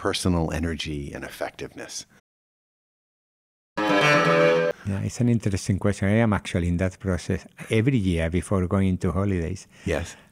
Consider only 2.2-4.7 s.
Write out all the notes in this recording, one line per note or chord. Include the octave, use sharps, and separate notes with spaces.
G#2
G2
D3
E2
E2